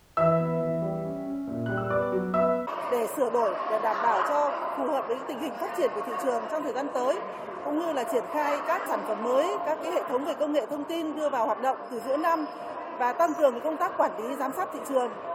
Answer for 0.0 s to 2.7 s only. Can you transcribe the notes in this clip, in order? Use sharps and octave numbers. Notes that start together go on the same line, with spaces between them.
E3 E5 E6
B3
E3
G3
C#4
C#4
A#2
G3 F#6
E6
B3 D5 D6
F#3
B3 E5 E6